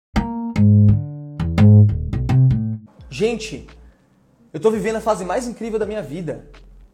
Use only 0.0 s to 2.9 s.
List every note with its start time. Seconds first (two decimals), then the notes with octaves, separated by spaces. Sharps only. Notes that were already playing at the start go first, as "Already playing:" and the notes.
0.16 A#3
0.56 G#2
0.88 D3
1.40 E2
1.58 G#2
1.89 D#1
2.13 B1
2.29 C3
2.50 A2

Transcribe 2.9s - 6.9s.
Gente, eu tô vivendo a fase mais incrível da minha vida.